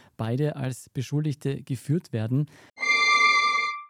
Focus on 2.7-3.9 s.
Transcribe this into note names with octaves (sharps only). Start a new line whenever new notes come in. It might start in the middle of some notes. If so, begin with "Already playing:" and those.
D6 C7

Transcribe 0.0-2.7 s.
beide als Beschuldigte geführt werden.